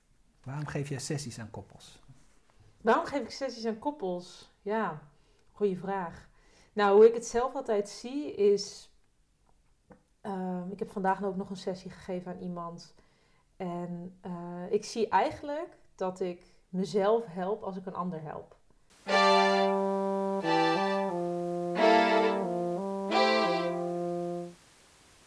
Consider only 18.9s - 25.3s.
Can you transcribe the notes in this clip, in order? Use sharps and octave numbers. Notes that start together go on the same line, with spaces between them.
G3 G4 D5 F5 A5
E3 G4 D5 A5
G3
F3
G3 A#3 E4 A4
F3
G3
A3 E4 G4 C5
F3